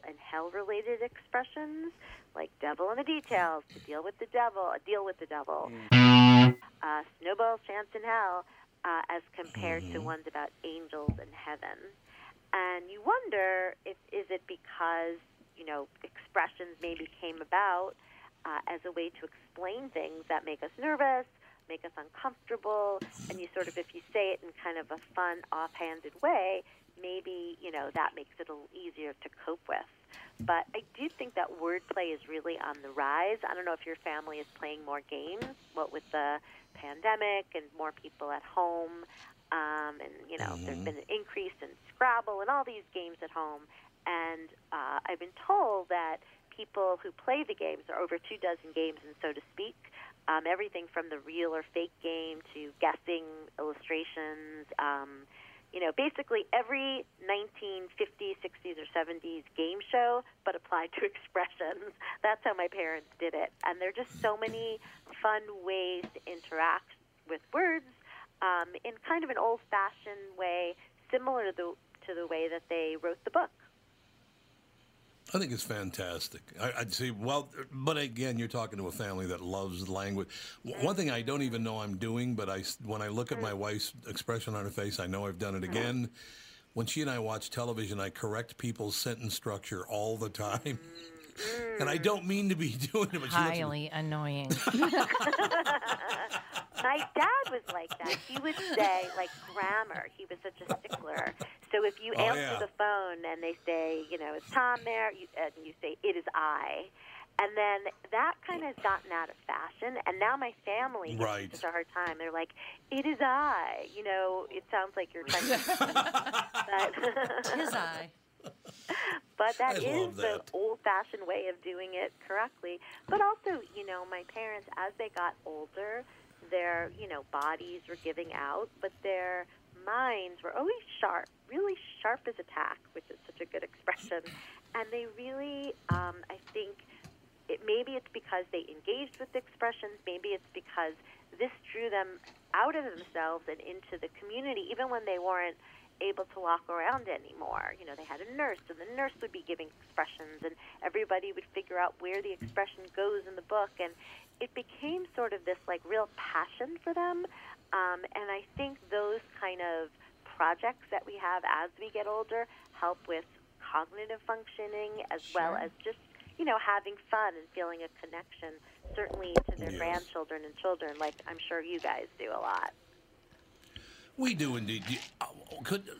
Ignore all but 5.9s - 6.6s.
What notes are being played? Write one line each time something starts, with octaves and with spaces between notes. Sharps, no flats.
B2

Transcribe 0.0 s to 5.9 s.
and hell related expressions, like devil in the details, to deal with the devil, uh, deal with the devil,